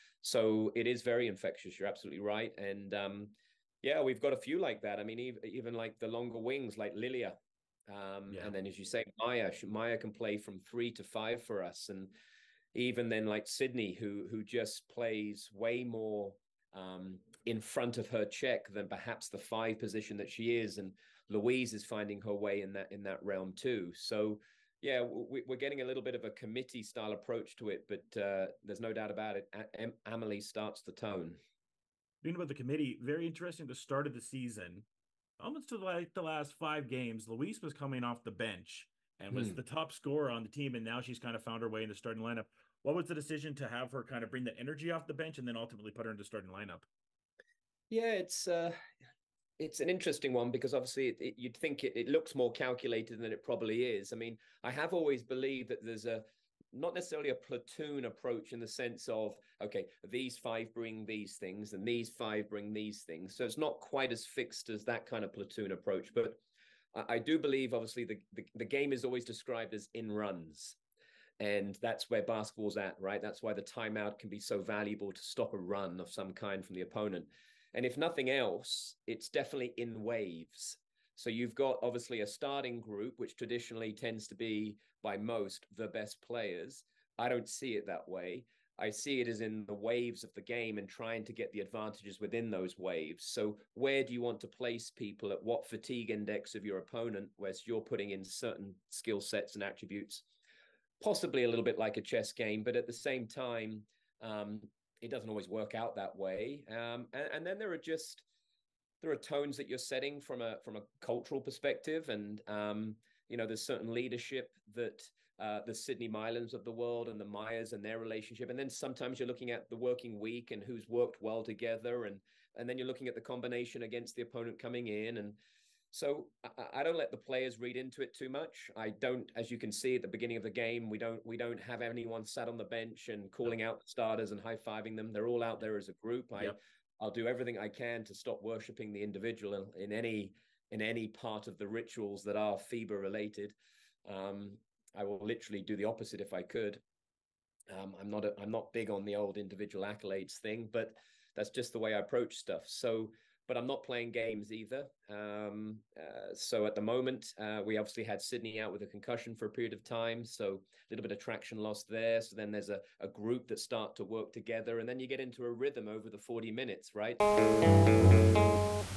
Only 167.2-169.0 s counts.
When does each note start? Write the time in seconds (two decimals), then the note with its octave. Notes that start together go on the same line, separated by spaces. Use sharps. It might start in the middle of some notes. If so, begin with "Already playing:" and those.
Already playing: G#3
167.38 A2
167.62 G2 E3
167.87 A2
167.99 F#2
168.11 A2
168.35 G#3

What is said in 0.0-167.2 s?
So it is very infectious. You're absolutely right. And um, yeah, we've got a few like that. I mean, even, even like the longer wings, like Lilia. Um, yeah. And then, as you say, Mya, Mya can play from three to five for us. And even then like Sydney, who who just plays way more um, in front of her check than perhaps the five position that she is, and Louise is finding her way in that in that realm too. So yeah, we, are getting a little bit of a committee style approach to it, but uh, there's no doubt about it. A- Amélie starts the tone. Being about the committee, very interesting. The start of the season, almost to like the last five games, Louise was coming off the bench and was hmm. the top scorer on the team, and now she's kind of found her way in the starting lineup. What was the decision to have her kind of bring the energy off the bench and then ultimately put her into starting lineup? Yeah, it's uh, it's an interesting one because obviously it, it, you'd think it, it looks more calculated than it probably is. I mean, I have always believed that there's a not necessarily a platoon approach in the sense of okay these five bring these things and these five bring these things so it's not quite as fixed as that kind of platoon approach but i, do believe obviously the, the, the game is always described as in runs and that's where basketball's at, right? That's why the timeout can be so valuable to stop a run of some kind from the opponent. And if nothing else, it's definitely in waves. So you've got obviously a starting group, which traditionally tends to be by most the best players. I don't see it that way. I see it as in the waves of the game and trying to get the advantages within those waves. So, where do you want to place people at what fatigue index of your opponent, whereas you're putting in certain skill sets and attributes? possibly a little bit like a chess game, but at the same time, um, it doesn't always work out that way. Um, and, and, then there are just there are tones that you're setting from a from a cultural perspective, and um, you know there's certain leadership that uh, the Sydney Mylans of the world and the Myas and their relationship, and then sometimes you're looking at the working week and who's worked well together, and and then you're looking at the combination against the opponent coming in, and so I, I, don't let the players read into it too much. I don't, as you can see at the beginning of the game, we don't we don't have anyone sat on the bench and calling out the starters and high fiving them. They're all out there as a group. I yep. I'll do everything I can to stop worshiping the individual in, in any in any part of the rituals that are FIBA related. Um, I will literally do the opposite if I could. Um, I'm not a, I'm not big on the old individual accolades thing, but that's just the way I approach stuff. So but I'm not playing games either. Um, uh, so at the moment, uh, we obviously had Sydney out with a concussion for a period of time, so a little bit of traction lost there. So then there's a, a group that start to work together, and then you get into a rhythm over the 40 minutes, right?